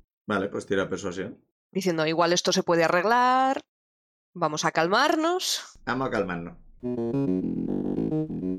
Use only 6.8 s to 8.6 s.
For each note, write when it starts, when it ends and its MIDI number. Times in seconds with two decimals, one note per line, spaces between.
6.84 6.97 47
6.97 7.09 46
7.13 7.22 49
7.27 7.41 42
7.42 7.53 29
7.55 7.63 29
7.67 7.81 31
7.84 7.94 31
7.96 8.09 33
8.11 8.22 51
8.29 8.39 28
8.42 8.53 42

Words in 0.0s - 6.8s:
Vale, pues tira persuasión. diciendo igual esto se puede arreglar, vamos a calmarnos, Amo a calmarnos.